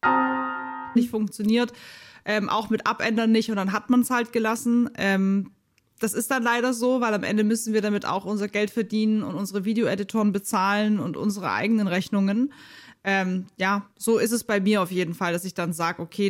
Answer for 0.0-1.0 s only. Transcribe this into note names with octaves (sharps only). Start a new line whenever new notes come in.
C4 A5 A#5 D#6 F6 A#6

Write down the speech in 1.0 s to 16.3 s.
halt nicht funktioniert. Ähm, auch mit Abändern nicht und dann hat man es halt gelassen. Ähm, das ist dann leider so, weil am Ende müssen wir damit auch unser Geld verdienen und unsere Videoeditoren bezahlen und unsere eigenen Rechnungen. Ähm, ja, so ist es bei mir auf jeden Fall, dass ich dann sage, okay,